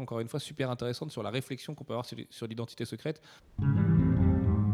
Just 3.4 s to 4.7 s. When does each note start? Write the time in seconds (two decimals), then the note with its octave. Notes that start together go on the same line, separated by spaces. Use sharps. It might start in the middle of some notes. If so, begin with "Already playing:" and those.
3.58 G#2 C#3
3.75 E3 G3
3.95 A1 F2 A2 C4
4.16 F2 F#3 G3
4.44 G#2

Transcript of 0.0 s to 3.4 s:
encore une fois, super intéressante sur la réflexion qu'on peut avoir sur l'identité secrète